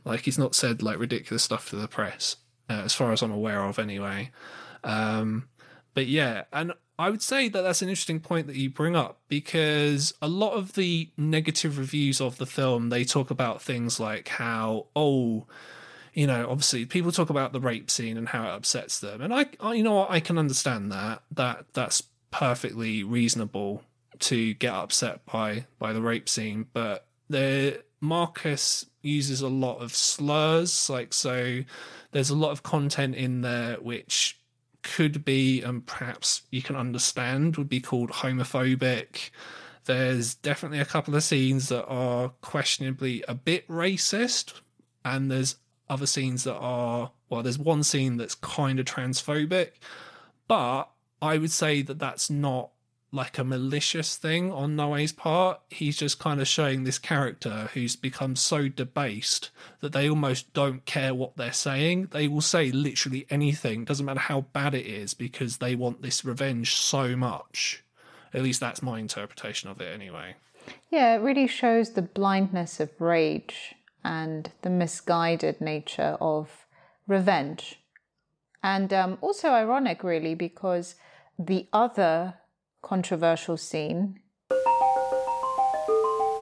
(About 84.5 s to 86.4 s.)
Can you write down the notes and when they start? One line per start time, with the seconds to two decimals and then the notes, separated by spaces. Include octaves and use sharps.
84.51 C5
84.66 A#5
84.81 G5
84.96 C5
85.12 C5
85.27 A#5
85.43 C6
85.58 G5
85.74 D#5
85.88 A4
86.04 C6
86.20 G5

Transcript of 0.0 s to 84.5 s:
Like he's not said like ridiculous stuff to the press, uh, as far as I'm aware of, anyway. Um, but yeah, and I would say that that's an interesting point that you bring up because a lot of the negative reviews of the film they talk about things like how oh you know obviously people talk about the rape scene and how it upsets them. And I, I you know what? I can understand that. That that's perfectly reasonable to get upset by by the rape scene. But the Marcus uses a lot of slurs. Like so there's a lot of content in there which could be, and perhaps you can understand, would be called homophobic. There's definitely a couple of scenes that are questionably a bit racist, and there's other scenes that are, well, there's one scene that's kind of transphobic, but I would say that that's not like a malicious thing on Noé's part. He's just kind of showing this character who's become so debased that they almost don't care what they're saying. They will say literally anything, doesn't matter how bad it is, because they want this revenge so much. At least that's my interpretation of it anyway. Yeah, it really shows the blindness of rage and the misguided nature of revenge. And um, also ironic, really, because the other controversial scene